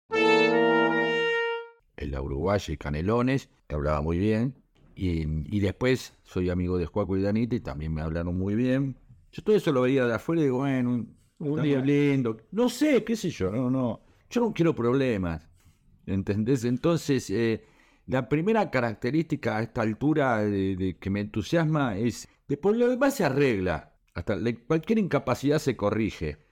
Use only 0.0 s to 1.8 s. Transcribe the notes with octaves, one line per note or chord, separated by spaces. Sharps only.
E2 E3 A#3 A4
A#4
A#4